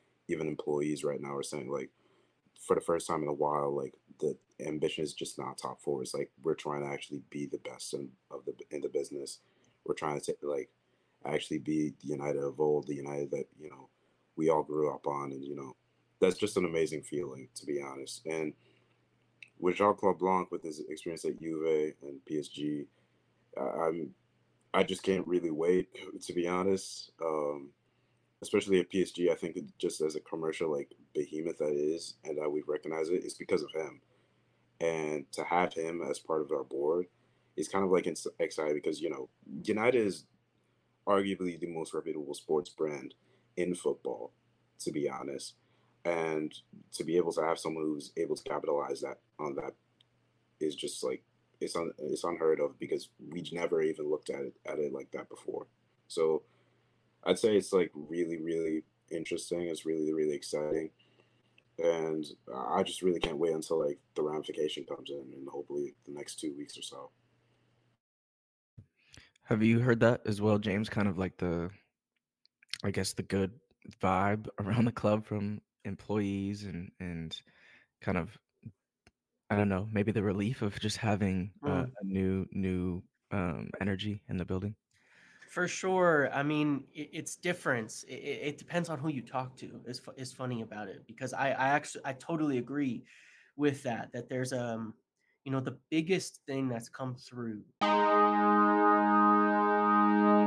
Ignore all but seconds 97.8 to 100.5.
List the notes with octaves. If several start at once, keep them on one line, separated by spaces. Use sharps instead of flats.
G#3 D#4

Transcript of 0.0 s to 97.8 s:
even employees right now are saying like for the first time in a while like the ambition is just not top four. It's like we're trying to actually be the best in of the in the business. We're trying to like actually be the United of old, the United that you know we all grew up on, and you know that's just an amazing feeling to be honest. And with Jean Claude Blanc, with his experience at Juve and PSG, I'm I just can't really wait to be honest. Um, especially at PSG, I think just as a commercial like behemoth that is, and that we recognize it, is because of him. And to have him as part of our board is kind of like exciting because you know United is arguably the most reputable sports brand in football, to be honest. And to be able to have someone who's able to capitalize that on that is just like it's un, it's unheard of because we never even looked at it at it like that before. So I'd say it's like really, really interesting. It's really, really exciting. And I just really can't wait until like the ramification comes in and hopefully the next two weeks or so. Have you heard that as well, James? Kind of like the, I guess, the good vibe around the club from employees and and kind of, I don't know, maybe the relief of just having uh, a new new um, energy in the building. For sure. I mean, it, it's different. It, it, depends on who you talk to. Is is funny about it because I I actually I totally agree with that. That there's um you know the biggest thing that's come through